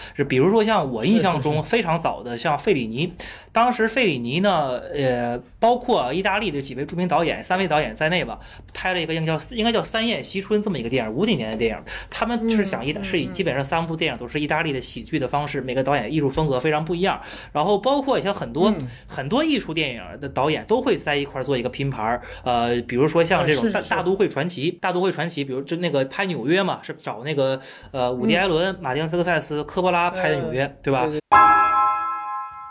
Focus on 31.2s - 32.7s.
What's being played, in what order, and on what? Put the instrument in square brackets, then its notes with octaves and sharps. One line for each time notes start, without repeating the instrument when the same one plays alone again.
[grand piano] G#5 C6 E6 G#6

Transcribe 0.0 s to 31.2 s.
是比如说像我印象中非常早的像费里尼，当时费里尼呢呃包括意大利的几位著名导演三位导演在内吧，拍了一个应该叫应该叫《三雁西春》这么一个电影，五几年的。电影，他们是想意是以基本上三部电影都是意大利的喜剧的方式，每个导演艺术风格非常不一样。然后包括像很多很多艺术电影的导演都会在一块做一个拼盘呃，比如说像这种大大都会传奇，大都会传奇，比如就那个拍纽约嘛，是找那个呃伍迪·艾伦、马丁·斯科塞斯、科波拉拍的纽约，对吧？